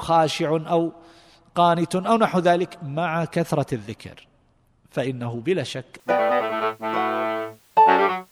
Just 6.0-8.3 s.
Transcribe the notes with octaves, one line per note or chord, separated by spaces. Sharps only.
B2 B3 B4 D5 G5
A2 A3
B2 B3
A2 A3
A2 A3
A2 A3
A2 A3
F#4 B4 F#5
A4 D5 A5
F#2 F#3
G2 G3
F#3